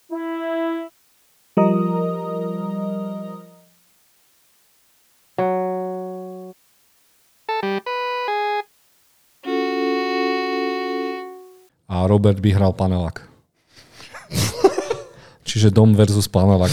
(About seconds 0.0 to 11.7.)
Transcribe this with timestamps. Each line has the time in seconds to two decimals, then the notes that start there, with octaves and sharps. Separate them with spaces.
0.12 E4
1.57 F3 G3 A#4 D#5 A#5 D#6
5.38 F#3
7.49 A4
7.63 G3
7.86 B4
8.28 G#4
9.45 C#4 F4 F#4 A4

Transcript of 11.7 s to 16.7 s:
a Robert by hral panelák. Čiže dom versus panelák.